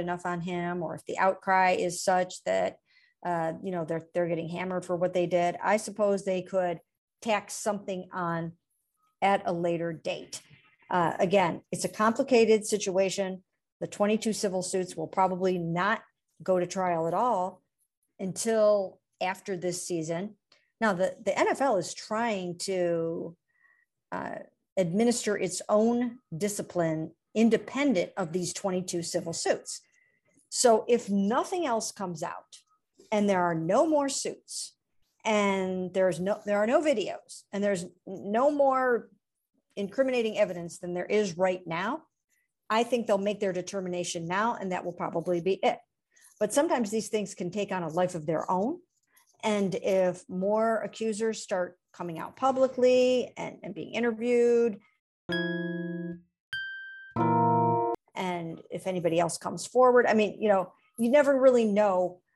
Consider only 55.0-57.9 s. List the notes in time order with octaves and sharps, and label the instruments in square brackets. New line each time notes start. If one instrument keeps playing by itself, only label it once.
[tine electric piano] F3 E4 G#6
G6
[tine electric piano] A#2 E3 [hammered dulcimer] E4 F4 A#4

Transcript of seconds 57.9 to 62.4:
and if anybody else comes forward, I mean, you know, you never really know